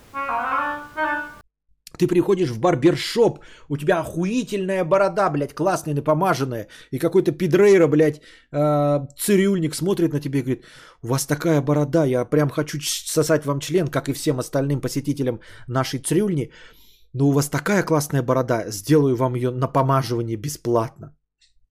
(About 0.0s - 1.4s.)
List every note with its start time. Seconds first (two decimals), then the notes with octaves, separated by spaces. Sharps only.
0.15 C#4
0.29 A#3
0.38 B3
0.44 C4
0.52 C#4
0.59 D4
0.97 D#4
1.04 D4